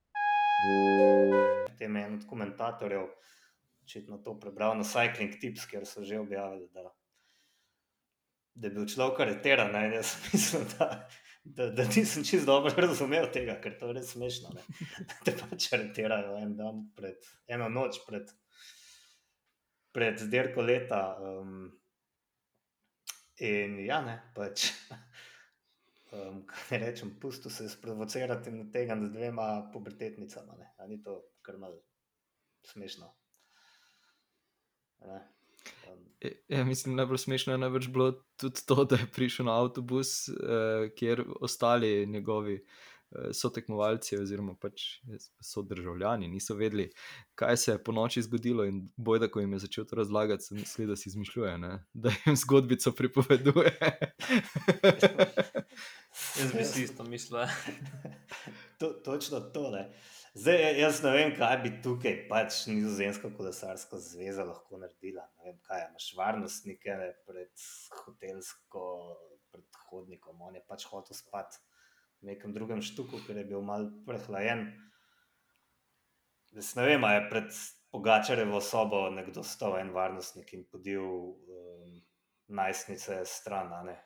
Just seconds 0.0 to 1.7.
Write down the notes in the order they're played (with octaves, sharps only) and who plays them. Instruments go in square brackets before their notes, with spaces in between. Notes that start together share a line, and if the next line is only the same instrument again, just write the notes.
[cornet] G#5
[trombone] G2
[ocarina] C5
[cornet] B4 [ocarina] C5